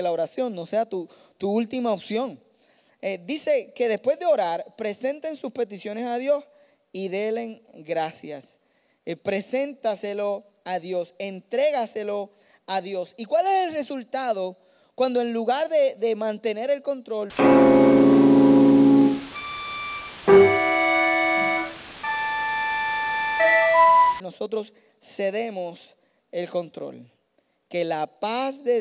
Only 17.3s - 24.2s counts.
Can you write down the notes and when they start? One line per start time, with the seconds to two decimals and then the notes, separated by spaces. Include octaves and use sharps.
17.39 C#3 F3 G3 A3 C4 C#4
19.34 D6
20.28 G2 E4 G4 D5 F#5
22.04 A5 D6
23.40 E5
23.74 B5